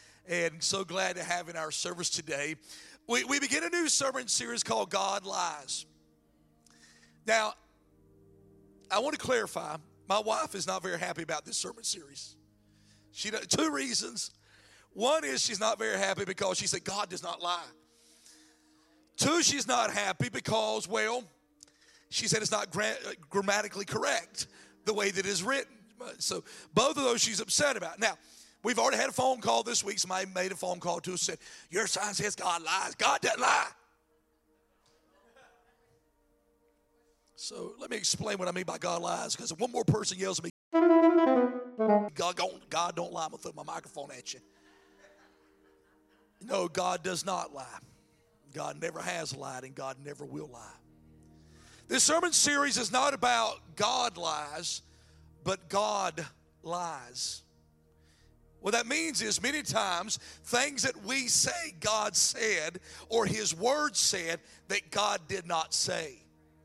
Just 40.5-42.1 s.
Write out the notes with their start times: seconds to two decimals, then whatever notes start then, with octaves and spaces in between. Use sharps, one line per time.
40.74 E4
40.81 F4
40.89 E4
41.02 E4
41.09 F4
41.17 E4
41.26 C4
41.35 B3
41.79 A3
41.88 G#3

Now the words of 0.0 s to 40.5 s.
and so glad to have in our service today. We, we begin a new sermon series called God Lies. Now, I want to clarify my wife is not very happy about this sermon series. She two reasons. One is she's not very happy because she said God does not lie. Two, she's not happy because, well, she said it's not gra- uh, grammatically correct the way that it is written. So both of those she's upset about. Now, we've already had a phone call this week. Somebody made a phone call to us and said, Your sign says God lies. God doesn't lie. So let me explain what I mean by God lies. Because if one more person yells at me,